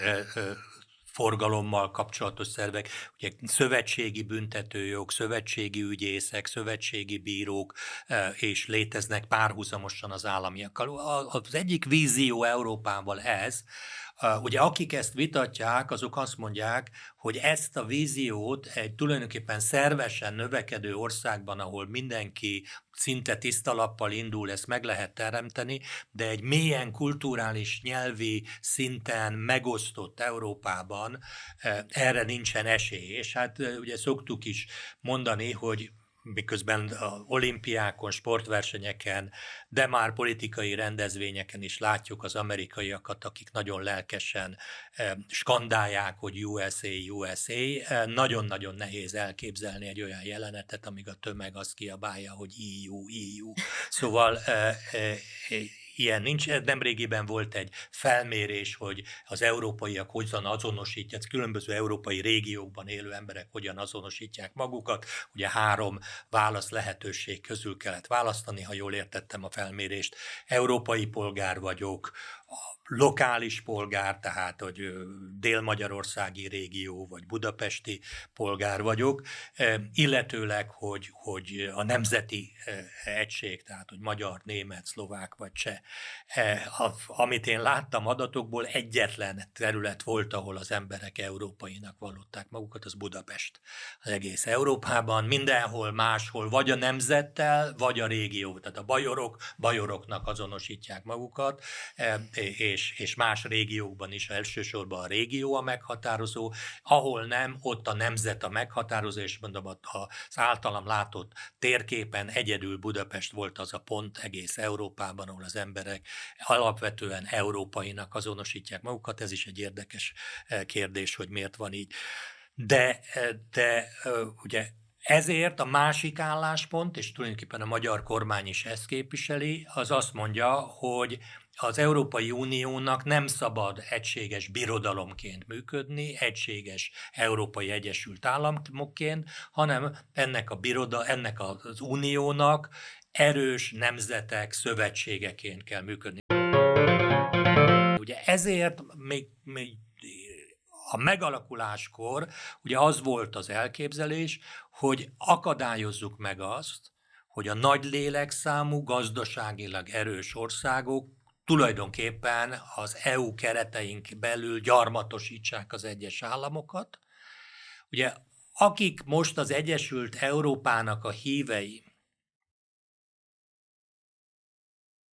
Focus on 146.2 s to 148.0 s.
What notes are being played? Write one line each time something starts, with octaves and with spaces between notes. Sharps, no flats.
F3
C#3
D3
F3
F3
C#3
F3
F3
D3
F3